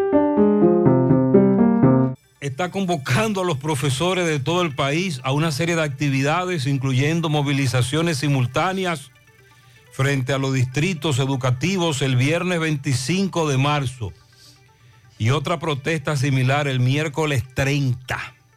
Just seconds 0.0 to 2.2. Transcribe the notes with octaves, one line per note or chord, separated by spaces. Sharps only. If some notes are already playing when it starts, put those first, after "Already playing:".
Already playing: G4
D4
G#3
F3
C3
C3
G3
A#3
C3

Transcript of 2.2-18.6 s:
está convocando a los profesores de todo el país a una serie de actividades, incluyendo movilizaciones simultáneas frente a los distritos educativos el viernes 25 de marzo y otra protesta similar el miércoles 30,